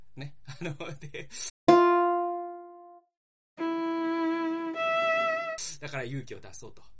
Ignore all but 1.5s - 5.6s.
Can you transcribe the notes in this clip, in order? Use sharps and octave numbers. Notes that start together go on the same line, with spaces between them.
F4
E4
E5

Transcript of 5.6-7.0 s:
だから勇気を出そうと。